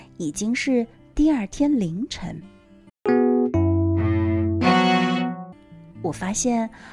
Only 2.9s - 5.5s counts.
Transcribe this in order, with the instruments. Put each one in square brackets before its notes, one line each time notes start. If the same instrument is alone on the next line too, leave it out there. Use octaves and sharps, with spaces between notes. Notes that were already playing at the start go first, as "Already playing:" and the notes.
[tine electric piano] B3 F#4 G#4
F#2 E4
[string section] A2
[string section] F3 F#3 F#4 [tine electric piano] B3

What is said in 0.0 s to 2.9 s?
已经是第二天凌晨。